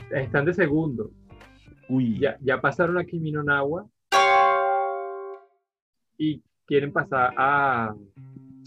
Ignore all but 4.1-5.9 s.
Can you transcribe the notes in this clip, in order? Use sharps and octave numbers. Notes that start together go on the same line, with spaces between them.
G4 C#5 F5 C6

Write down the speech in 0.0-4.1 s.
Están de segundo. Uy. Ya, ya pasaron a Kimi no Nawa